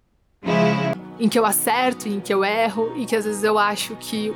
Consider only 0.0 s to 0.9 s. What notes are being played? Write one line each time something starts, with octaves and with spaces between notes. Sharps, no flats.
C#3 F3 G#3 E4